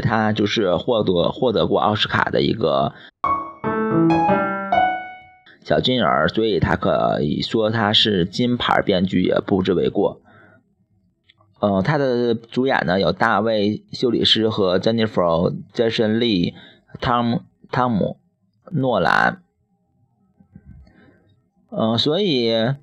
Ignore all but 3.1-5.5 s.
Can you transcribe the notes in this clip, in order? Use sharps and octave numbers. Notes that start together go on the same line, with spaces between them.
C#6
A3
E3
G#5
G3
F#5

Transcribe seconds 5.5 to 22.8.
小金人，所以他可以说他是金牌编剧也不知为过。呃，他的主演呢有大卫·休里斯和珍妮弗·杰森·利、汤姆·汤姆·诺兰。嗯，所以